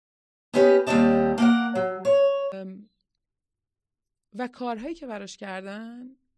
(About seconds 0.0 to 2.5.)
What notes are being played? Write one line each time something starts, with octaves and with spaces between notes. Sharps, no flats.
B3 C#4 G4 B4 D#5
D#2 G#2 G3 C4 D#5 A5
A#3 A#4 F#5
F#3
C#5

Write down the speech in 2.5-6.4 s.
و کارهایی که براش کردن